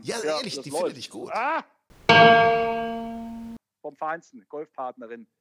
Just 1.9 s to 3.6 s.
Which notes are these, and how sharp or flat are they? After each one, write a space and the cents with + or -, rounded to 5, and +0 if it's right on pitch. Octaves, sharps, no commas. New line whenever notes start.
A#3 -25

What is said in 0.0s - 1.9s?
Ja, ehrlich, die finde ich gut. Ah!